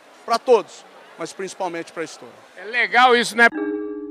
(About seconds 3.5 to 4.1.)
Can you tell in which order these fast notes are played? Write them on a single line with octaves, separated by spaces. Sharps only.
D#4 D4 G#4